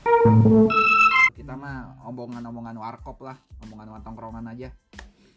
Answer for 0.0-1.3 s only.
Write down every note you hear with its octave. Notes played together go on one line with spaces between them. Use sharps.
A#4
A2
A3
E6
C6